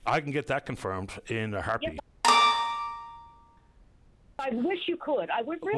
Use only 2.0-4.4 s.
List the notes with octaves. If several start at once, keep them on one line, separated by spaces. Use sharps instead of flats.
A#5 D6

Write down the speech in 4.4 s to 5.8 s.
I wish you could. I would really.